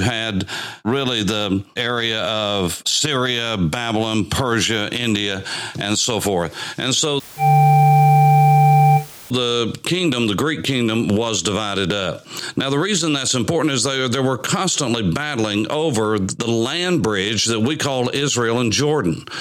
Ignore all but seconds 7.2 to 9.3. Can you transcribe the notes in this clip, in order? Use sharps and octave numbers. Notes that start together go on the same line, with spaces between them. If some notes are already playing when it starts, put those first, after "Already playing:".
D3 G5